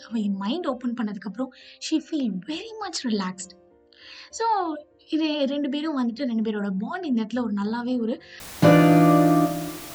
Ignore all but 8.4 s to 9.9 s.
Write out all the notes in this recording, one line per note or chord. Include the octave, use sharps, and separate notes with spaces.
E3 D4 D#4 F4 D5